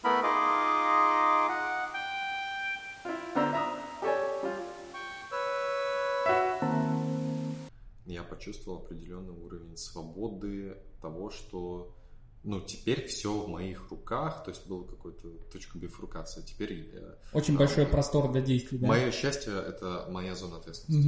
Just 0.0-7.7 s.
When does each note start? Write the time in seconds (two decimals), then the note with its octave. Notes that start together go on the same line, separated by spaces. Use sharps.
0.04 A3 B3 E4 A#4 B5
0.23 D#4 F4 G#4 D#5 D6
1.49 F#5
1.94 G5
3.05 E4 F4
3.35 D3 B3 C5 D5 A#5 E6
3.53 E5 A#5 D#6
4.02 G4 A4 C#5 D5 G#5
4.43 G3 F4
4.94 G5 C#6
5.32 B4 C#5 E6
6.26 F#4 E5
6.62 D#3 A#3 C4 C5 A5 A#5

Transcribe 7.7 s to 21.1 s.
я почувствовал определенный уровень свободы того, что ну, теперь все в моих руках, то есть была какая-то точка бифуркации. Теперь я- Очень А, большой простор для действий, да? мое счастье это моя зона ответственности.